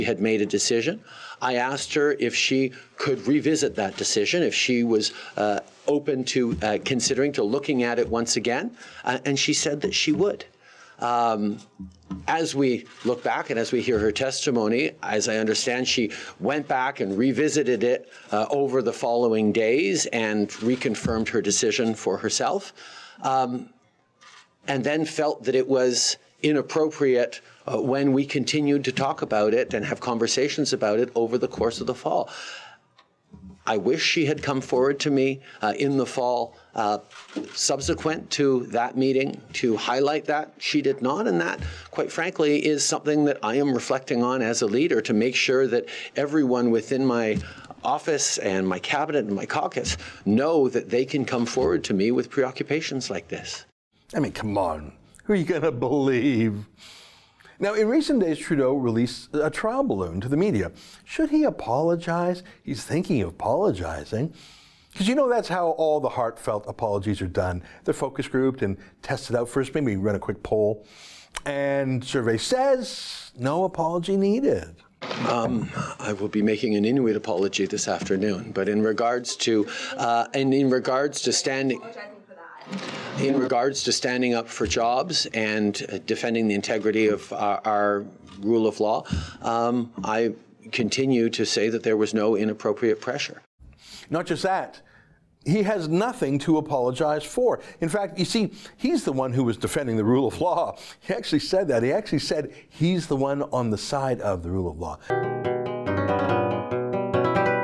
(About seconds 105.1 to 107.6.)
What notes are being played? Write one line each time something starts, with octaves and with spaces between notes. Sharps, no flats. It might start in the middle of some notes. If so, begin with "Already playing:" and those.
Already playing: B2 D#3 G4
G#3
B2
G#3
G2 D#4
C#4
G3 B3
C#4
A#2 A#3 B3
G#3
B2
G3
B2 C#4
E4
G3 G4
B4